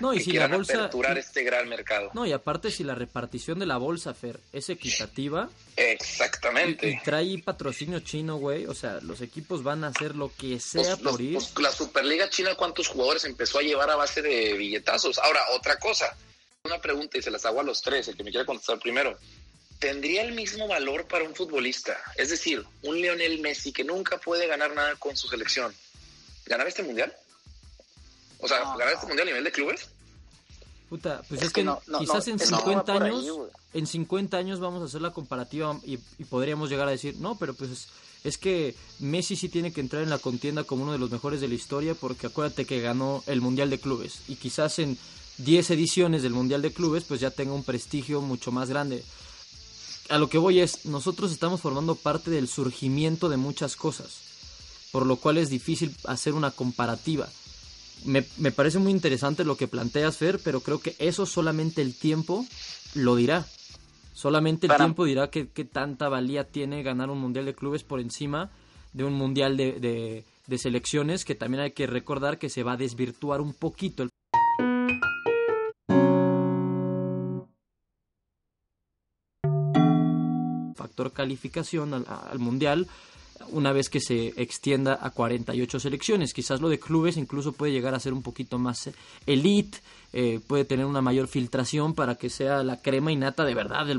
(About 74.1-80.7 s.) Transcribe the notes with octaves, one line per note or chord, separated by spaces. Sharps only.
A#5
B3
D#7
F6
A#4
A4
C3 F#3 C4 C#4
D3
E3 B3 D4 F#5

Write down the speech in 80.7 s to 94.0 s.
factor calificación al, al mundial una vez que se extienda a 48 selecciones. Quizás lo de clubes incluso puede llegar a ser un poquito más eh, elite, eh, puede tener una mayor filtración para que sea la crema innata de verdad del